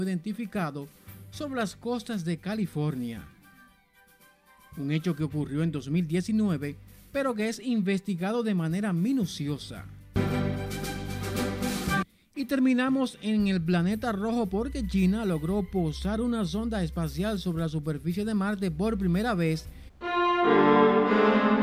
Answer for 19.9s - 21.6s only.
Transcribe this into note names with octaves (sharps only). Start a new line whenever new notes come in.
F4
D3 G3 A#3
G#3 A3 C4 D4